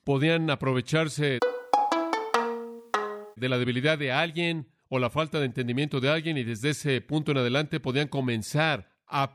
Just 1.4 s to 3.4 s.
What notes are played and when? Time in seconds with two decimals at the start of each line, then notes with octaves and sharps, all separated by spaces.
1.42 B4
1.73 G#5
1.92 E4
2.13 A4
2.34 A#3
2.94 G#3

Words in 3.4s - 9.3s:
de la debilidad de alguien o la falta de entendimiento de alguien y desde ese punto en adelante podían comenzar a